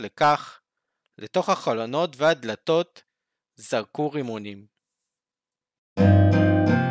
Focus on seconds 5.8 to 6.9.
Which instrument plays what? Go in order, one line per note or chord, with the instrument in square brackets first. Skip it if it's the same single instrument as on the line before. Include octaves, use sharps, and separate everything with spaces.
[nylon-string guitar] G2 F3 C4 D#4
G2 F3 C4 D#4
C3 F3 A#3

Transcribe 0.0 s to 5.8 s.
לכך, לתוך החלונות והדלתות זרקו רימונים.